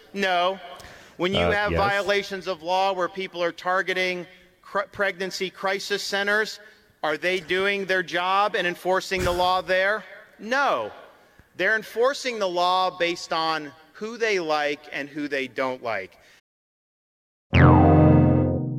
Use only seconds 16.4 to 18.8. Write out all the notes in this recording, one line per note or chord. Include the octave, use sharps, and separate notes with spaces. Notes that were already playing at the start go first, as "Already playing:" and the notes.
F1 F2 D#3 B3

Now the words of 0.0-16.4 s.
No. When you uh, have yes. violations of law where people are targeting cr- pregnancy crisis centers, are they doing their job and enforcing the law there? No. They're enforcing the law based on who they like and who they don't like.